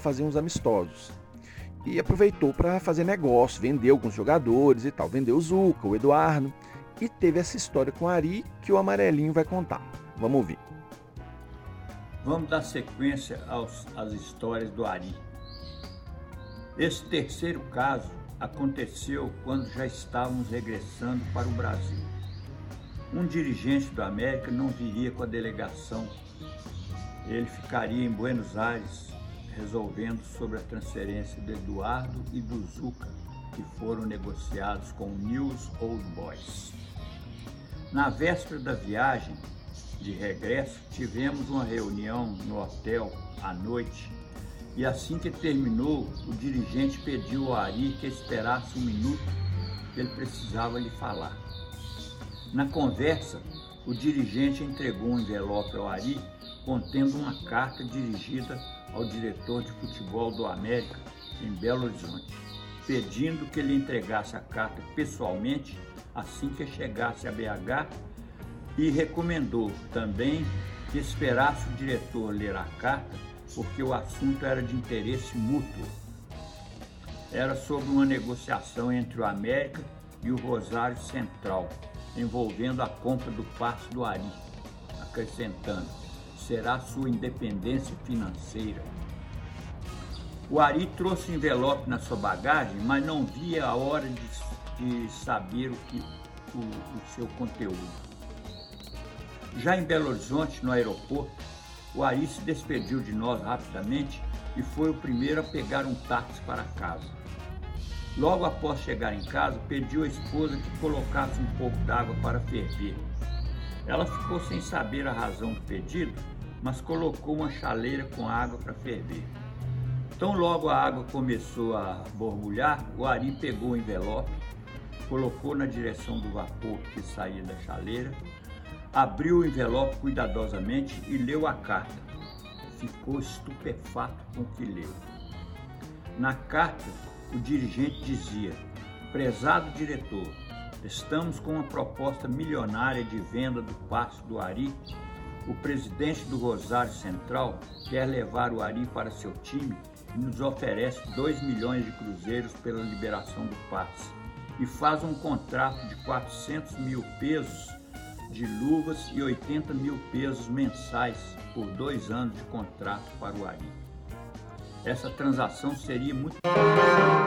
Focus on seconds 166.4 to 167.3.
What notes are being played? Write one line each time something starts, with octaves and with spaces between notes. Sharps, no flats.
F3
D#3 G#3
F3 G3
D#3 G3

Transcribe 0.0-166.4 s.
fazer uns amistosos. E aproveitou para fazer negócio, vender alguns jogadores e tal. Vendeu o Zuca, o Eduardo. E teve essa história com o Ari que o Amarelinho vai contar. Vamos ouvir. Vamos dar sequência aos, às histórias do Ari. Esse terceiro caso aconteceu quando já estávamos regressando para o Brasil. Um dirigente do América não viria com a delegação. Ele ficaria em Buenos Aires resolvendo sobre a transferência do Eduardo e do Zuca, que foram negociados com o News Old Boys. Na véspera da viagem de regresso, tivemos uma reunião no hotel à noite e assim que terminou, o dirigente pediu ao Ari que esperasse um minuto, que ele precisava lhe falar. Na conversa, o dirigente entregou um envelope ao Ari contendo uma carta dirigida ao diretor de futebol do América em Belo Horizonte, pedindo que ele entregasse a carta pessoalmente assim que chegasse a BH e recomendou também que esperasse o diretor ler a carta porque o assunto era de interesse mútuo. Era sobre uma negociação entre o América e o Rosário Central, envolvendo a compra do passe do Ari, acrescentando: será sua independência financeira. O Ari trouxe envelope na sua bagagem, mas não via a hora de, de saber o, que, o, o seu conteúdo. Já em Belo Horizonte, no aeroporto, o Ari se despediu de nós rapidamente e foi o primeiro a pegar um táxi para casa. Logo após chegar em casa, pediu à esposa que colocasse um pouco d'água para ferver. Ela ficou sem saber a razão do pedido, mas colocou uma chaleira com água para ferver. Tão logo a água começou a borbulhar, o Ari pegou o envelope, colocou na direção do vapor que saía da chaleira, Abriu o envelope cuidadosamente e leu a carta. Ficou estupefato com o que leu. Na carta, o dirigente dizia: Prezado diretor, estamos com uma proposta milionária de venda do passe do Ari. O presidente do Rosário Central quer levar o Ari para seu time e nos oferece 2 milhões de cruzeiros pela liberação do passe e faz um contrato de 400 mil pesos de luvas e 80 mil pesos mensais por dois anos de contrato para o Ari. Essa transação seria muito